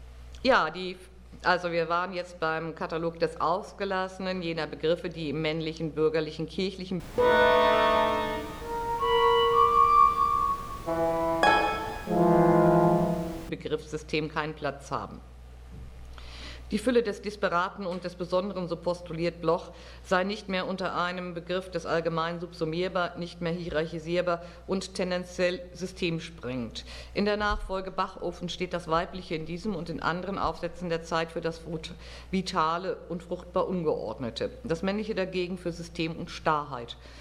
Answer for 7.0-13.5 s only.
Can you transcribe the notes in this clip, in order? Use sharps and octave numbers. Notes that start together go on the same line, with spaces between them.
A3 D4 D#4 B4
A#4
A#4 B5 C#6
D6
E3
A4 G#5
E3 F3 G#3